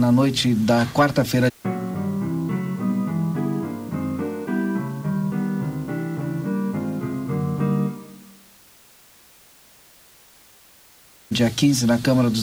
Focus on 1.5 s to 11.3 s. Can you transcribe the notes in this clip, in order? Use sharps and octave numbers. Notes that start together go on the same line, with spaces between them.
A#2 F#3 A3 C#4 F#4
G2 D#3 G3
F2 C3 E3
C#3 F#3 A3
A#2 G3 B3 D#4
G2 E3 G#3
D3 G3 B3 E4 G#4
G#2 F3 A#3 D4
F#2 D#3 G#3 C4 D#4
F3 A3 D4 F#4 A#4
G3 B3 E4 G4
C#3 F#3 A3
D#2 D#3 G3
D#3 G3 B3
D2 C3 D#3
E3 A3 D4 G4
D#2 C#3 E3 A3 D4
G3 A#3 D4
G2 D#3 G#3 C4 F4
C#2 C3 F3 G#3
F#2 D3 F#3 A#3
D2 D3 G3 A#3 D#4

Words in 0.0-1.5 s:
na noite da quarta-feira,